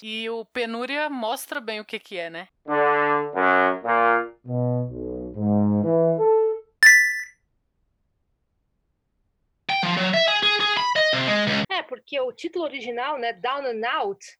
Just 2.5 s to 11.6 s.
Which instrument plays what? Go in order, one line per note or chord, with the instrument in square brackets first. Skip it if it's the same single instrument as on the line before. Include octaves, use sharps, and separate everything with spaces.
[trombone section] D3
F#2
A#2
[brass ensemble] B2
B1
G#2
E3
A4
[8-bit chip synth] A6 B6
[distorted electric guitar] G5
F3
F#3
E5
G#4
G#4
G#4
B5
D#5
C3
G#3
C#2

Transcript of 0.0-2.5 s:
E o Penúria mostra bem o que que é, né?